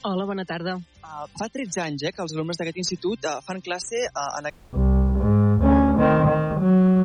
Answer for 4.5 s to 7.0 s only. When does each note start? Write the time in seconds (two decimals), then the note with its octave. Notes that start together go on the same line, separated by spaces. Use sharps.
4.74 C2
5.18 G#2
5.60 D2 C#4
5.98 D#3 C4
6.26 D#3
6.59 F#3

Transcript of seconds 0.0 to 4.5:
Hola, bona tarda. Uh, fa 13 anys eh, que els alumnes d'aquest institut uh, fan classe uh, en